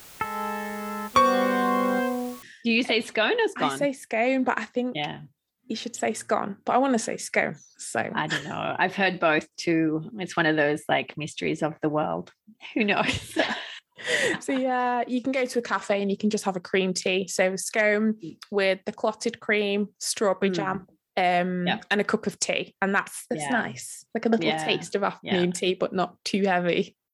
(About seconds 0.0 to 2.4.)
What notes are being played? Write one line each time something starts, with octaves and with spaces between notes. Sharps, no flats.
G#3 A4
G3 B3 F#4 C5 C#6 D6